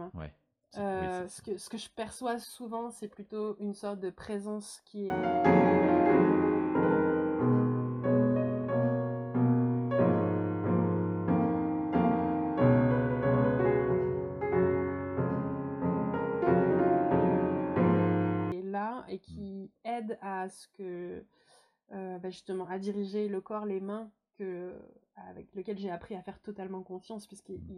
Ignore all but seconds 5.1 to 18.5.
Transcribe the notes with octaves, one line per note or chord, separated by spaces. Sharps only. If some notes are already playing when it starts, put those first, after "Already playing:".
Already playing: F2 D#3 F#3 A#3 F#5
F5
F2 D#3 F#3 A#3 G#4
G#4
D#4
F4
G#4
F2 D#3 G#3 F#4
G#4
F2 D#3 G#3 A#4
B4
A#4
B2 G#3 B3
B2 G#3 B3 C#5
D#5
B2 A#3 C#5
B2 A#3
C#5
G#2 F3 A#3 D#5
G#2 F3 A#3
F2 D#3 A#3
F2 D#3 A#3 F5
C#2 B2 G#3 C#5
B4
B4
C#2 B2 G#3 C#5
C#5
B4
F#4
G#4
F#2 C#3 F#3
G#4
F#2 C#3 F#3 F#4
F2 C#3 G#3
F2 C#3 G#3
A#4
F4
F2 C#3 F#3 F#4
D#4
F4
F2 C#3 F#3 D#4
G#2 F3 A#3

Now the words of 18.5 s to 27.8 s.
est là et qui mm. aide à ce que, euh, bah, justement, à diriger le corps, les mains, que, avec lequel j'ai appris à faire totalement confiance, puisqu'il mm.